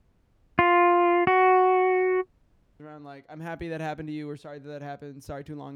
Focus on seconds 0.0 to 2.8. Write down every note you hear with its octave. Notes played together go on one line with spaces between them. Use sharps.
F4
F#4